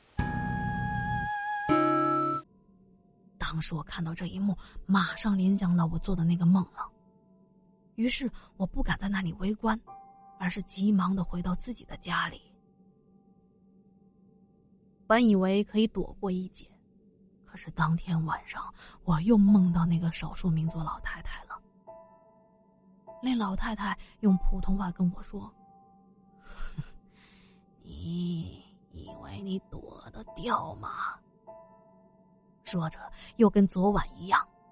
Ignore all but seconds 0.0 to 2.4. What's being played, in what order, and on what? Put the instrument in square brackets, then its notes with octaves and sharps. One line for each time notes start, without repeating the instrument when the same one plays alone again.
[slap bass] D#1 B1 F#2 [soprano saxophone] G#5
[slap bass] C#3 [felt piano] D#4 F4 [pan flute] E6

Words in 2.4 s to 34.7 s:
当时我看到这一幕，马上联想到我做的那个梦了。于是我不敢在那里围观，而是急忙的回到自己的家里。本以为可以躲过一劫。可是当天晚上，我又梦到那个少数民族老太太了。那老太太用普通话跟我说：“你以为你躲得掉吗？”说着，又跟昨晚一样，